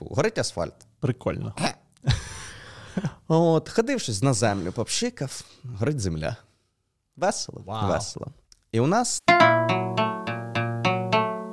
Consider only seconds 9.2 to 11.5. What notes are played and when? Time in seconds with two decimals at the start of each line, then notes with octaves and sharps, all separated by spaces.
9.28 F4
9.40 A#2 E4
9.69 F#3
9.97 A3
10.27 A#2
10.55 A#2
10.85 F#3
11.12 A3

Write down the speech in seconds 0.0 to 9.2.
горить асфальт. Прикольно. От, Ходившись на землю, попшикав, горить земля. Весело. Wow. Весело. І у нас